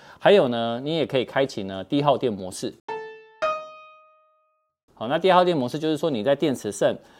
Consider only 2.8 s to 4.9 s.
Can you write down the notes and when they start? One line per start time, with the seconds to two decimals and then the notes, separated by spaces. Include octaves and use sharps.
2.88 A4
3.42 D#5